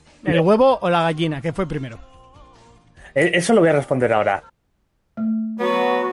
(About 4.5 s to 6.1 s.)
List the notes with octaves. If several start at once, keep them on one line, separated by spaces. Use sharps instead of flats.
A3
F#3 B3 F#4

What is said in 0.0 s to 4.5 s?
¿El Bien. huevo o la gallina? ¿Qué fue primero? Eh, Eso lo voy a responder ahora.